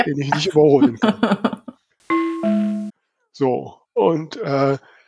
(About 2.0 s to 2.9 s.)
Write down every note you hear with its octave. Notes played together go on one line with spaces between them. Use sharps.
E4
G#3